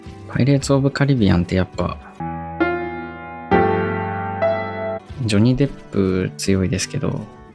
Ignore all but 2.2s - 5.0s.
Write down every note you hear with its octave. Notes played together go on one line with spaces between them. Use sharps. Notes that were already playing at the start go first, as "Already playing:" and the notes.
Already playing: E2 E3
F4
G2 F3 A3 G4
E5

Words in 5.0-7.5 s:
ジョニー・デップ強いですけど、